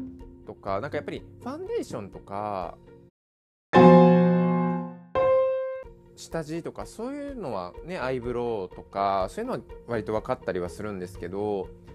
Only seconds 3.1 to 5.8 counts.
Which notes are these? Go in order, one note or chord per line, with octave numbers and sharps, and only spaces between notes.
B2 F3 F#4 C5 G#5 A6
C5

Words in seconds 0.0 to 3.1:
とかなんかやっぱりファンデーションとか